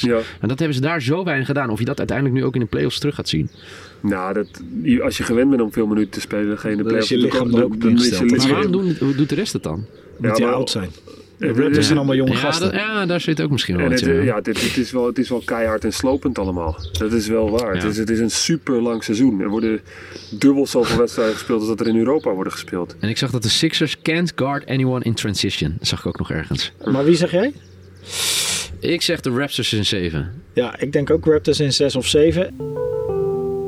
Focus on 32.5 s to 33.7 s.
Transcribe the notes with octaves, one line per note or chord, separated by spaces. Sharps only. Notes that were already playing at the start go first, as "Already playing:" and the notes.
Already playing: C4
D3 A4
B4
D3
A4
E3 G4
B3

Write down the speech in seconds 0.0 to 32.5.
Ja. En dat hebben ze daar zo weinig gedaan. Of je dat uiteindelijk nu ook in de playoffs terug gaat zien. Nou, dat, je- als je gewend bent om veel minuten te spelen, dan ga je in de Dan is playoffs je lichaam er ook dan is je ingesteld. Maar waarom doen, hoe doet de rest het dan? Moet Ja, maar- oud zijn. De Raptors zijn allemaal jonge ja, gasten. dat- ja, daar zit ook misschien wel En wat het, in. ja, dit, het, is wel, het is wel keihard en slopend allemaal. Dat is wel waar. Ja. Het, is, het is een super lang seizoen. Er worden dubbel zoveel wedstrijden gespeeld als dat er in Europa worden gespeeld. En ik zag dat de Sixers can't guard anyone in transition. Dat zag ik ook nog ergens. Maar wie zeg jij? Ik zeg de Raptors in 7. Ja, ik denk ook Raptors in 6 of 7.